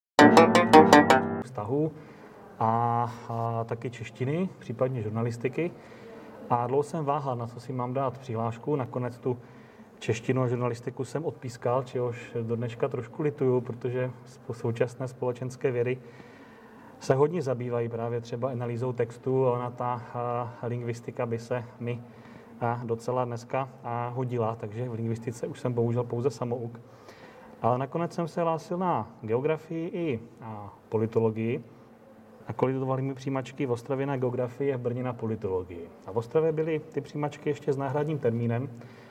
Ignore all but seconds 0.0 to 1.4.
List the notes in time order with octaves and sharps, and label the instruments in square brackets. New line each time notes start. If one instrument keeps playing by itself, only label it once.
[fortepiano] A#1 A2 F#3 A#3 [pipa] D3
[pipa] E3
F3
[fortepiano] G2 E3 G3 A#3 [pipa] D#3
[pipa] D3
C3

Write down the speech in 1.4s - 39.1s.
vztahů a, a taky češtiny, případně žurnalistiky. A dlouho jsem váhal, na co si mám dát přihlášku. Nakonec tu češtinu a žurnalistiku jsem odpískal, čehož do dneška trošku lituju, protože současné společenské vědy se hodně zabývají právě třeba analýzou textu a ona ta lingvistika by se mi docela dneska hodila, takže v lingvistice už jsem bohužel pouze samouk. Ale nakonec jsem se hlásil na geografii i politologii a kolidovaly mi přijímačky v Ostravě na geografii a v Brně na politologii. A v Ostravě byly ty přijímačky ještě s náhradním termínem,